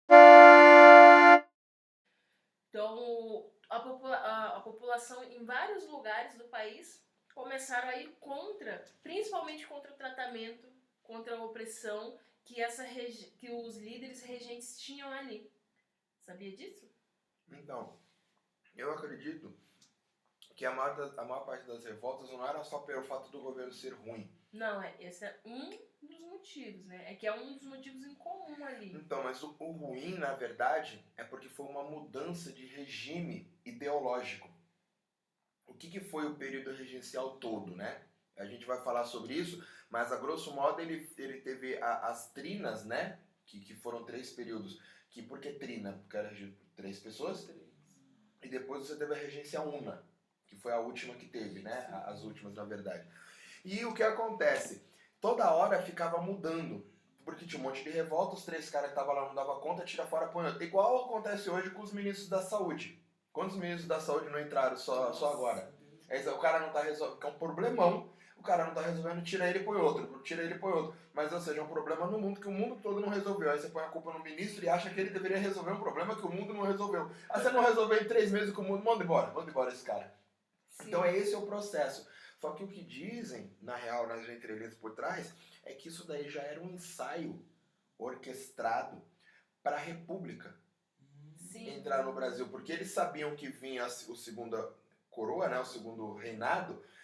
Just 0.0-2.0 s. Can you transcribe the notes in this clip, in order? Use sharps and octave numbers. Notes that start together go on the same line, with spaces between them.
D4 F4 D5 F5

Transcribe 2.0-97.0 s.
Então, a, popula a, a população em vários lugares do país começaram a ir contra, principalmente contra o tratamento, contra a opressão que, essa que os líderes regentes tinham ali. Sabia disso? Então, eu acredito que a maior, a maior parte das revoltas não era só pelo fato do governo ser ruim. Não, é, esse é um dos motivos, né? É que é um dos motivos em comum ali. Então, mas o, o ruim, na verdade, é porque foi uma mudança de regime ideológico. O que, que foi o período regencial todo, né? A gente vai falar sobre isso, mas a grosso modo ele, ele teve a, as trinas, né? Que, que foram três períodos. Que por que trina? Porque era três pessoas. Três. E depois você teve a regência una, que foi a última que teve, né? As últimas, na verdade. E o que acontece? Toda hora ficava mudando. Porque tinha um monte de revolta, os três caras que estavam lá não davam conta, tira fora, põe outro. Igual acontece hoje com os ministros da saúde. Quantos ministros da saúde não entraram só, só agora? O cara não está resolvendo, que é um problemão. O cara não está resolvendo, tira ele e põe outro. Tira ele e põe outro. Mas, ou seja, é um problema no mundo que o mundo todo não resolveu. Aí você põe a culpa no ministro e acha que ele deveria resolver um problema que o mundo não resolveu. Aí você não resolveu em três meses com o mundo, manda embora. Manda embora esse cara. Sim. Então, é esse é o processo. Só que o que dizem, na real, nas entrelinhas por trás, é que isso daí já era um ensaio orquestrado para a República Sim. entrar no Brasil, porque eles sabiam que vinha o segunda coroa, né, o segundo reinado,